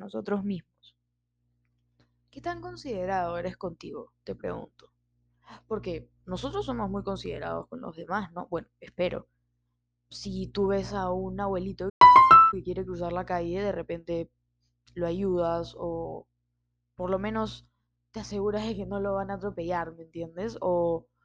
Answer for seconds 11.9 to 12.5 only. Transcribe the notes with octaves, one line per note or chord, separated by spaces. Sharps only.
B5
C6
E6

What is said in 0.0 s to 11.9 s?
nosotros mismos. ¿Qué tan considerado eres contigo? Te pregunto. Porque nosotros somos muy considerados con los demás, ¿no? Bueno, espero. Si tú ves a un abuelito